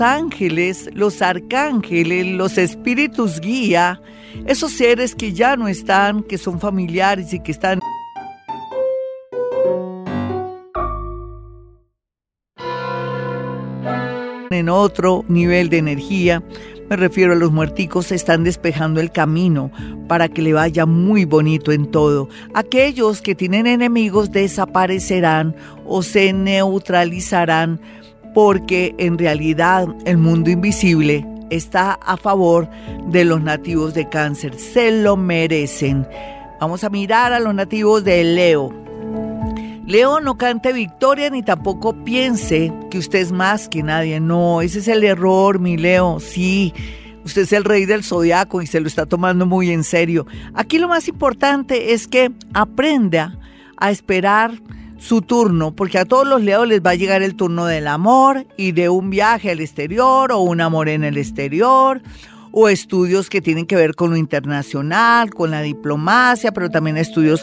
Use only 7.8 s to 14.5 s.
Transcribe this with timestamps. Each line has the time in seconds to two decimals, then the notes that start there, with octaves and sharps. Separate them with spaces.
7.81 A#5
8.16 G5
8.48 A5
8.71 C5
9.32 B4
9.52 C5
9.64 F#3
10.06 G1
10.29 F#4
10.75 G#1 F4 D#5 C#6 D6
12.59 C2 F4 B4 B5
13.85 B3 A4 D#5 F#5 E6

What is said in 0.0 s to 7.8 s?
ángeles, los arcángeles, los espíritus guía, esos seres que ya no están, que son familiares y que están